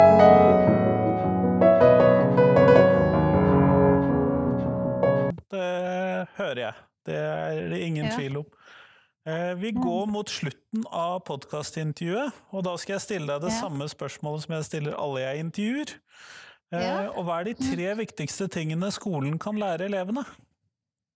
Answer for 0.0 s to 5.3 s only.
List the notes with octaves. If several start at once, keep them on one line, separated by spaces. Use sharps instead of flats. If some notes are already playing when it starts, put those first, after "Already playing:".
Already playing: F#1 E5 G#5
A3
D#5 F#5
E2
F#3
A2
F#3
E3
F#2
B3
E4 C#5 E5
B1 B4 D#5
B1 C#5
C#3
C#3 B4
G#1 C#5
B4
F#3 C#5
D#2
D#2
F#1
C#3
C#3
C#4
E2
C#4
B1
B1
B1
C#3 C#5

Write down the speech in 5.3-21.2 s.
det hører jeg. Det er det ingen ja. tvil om. Eh, vi går mot slutten av podkastintervjuet, og da skal jeg stille deg det ja. samme spørsmålet som jeg stiller alle jeg intervjuer. Eh, ja. Og hva er de tre viktigste tingene skolen kan lære elevene?